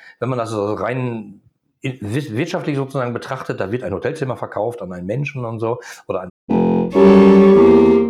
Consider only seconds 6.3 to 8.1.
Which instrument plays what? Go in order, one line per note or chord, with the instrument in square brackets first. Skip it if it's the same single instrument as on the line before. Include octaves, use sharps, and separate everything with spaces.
[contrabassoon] F1
[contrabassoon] F#2 [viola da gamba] G3 A4 C#5 [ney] G4
[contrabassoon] E2 [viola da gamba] A#3 C4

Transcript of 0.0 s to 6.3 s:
wenn man das so rein wirtschaftlich sozusagen betrachtet, da wird ein Hotelzimmer verkauft an einen Menschen und so oder an